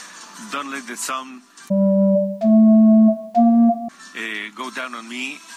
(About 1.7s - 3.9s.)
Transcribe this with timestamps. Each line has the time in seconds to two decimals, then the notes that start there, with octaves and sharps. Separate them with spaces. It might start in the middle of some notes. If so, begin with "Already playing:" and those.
Already playing: G3
2.43 A3
3.36 A#3